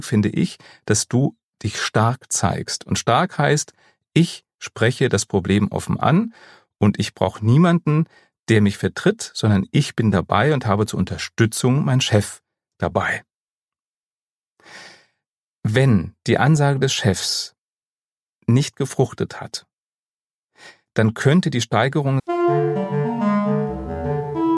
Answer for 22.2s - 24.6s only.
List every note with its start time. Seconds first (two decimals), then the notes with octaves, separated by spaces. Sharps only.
22.29 F4
22.48 D3
22.76 G3
22.90 D3
23.04 A#3
23.20 G#3
23.46 D3
23.68 C2
23.85 E2
24.04 D3
24.23 D3
24.35 E4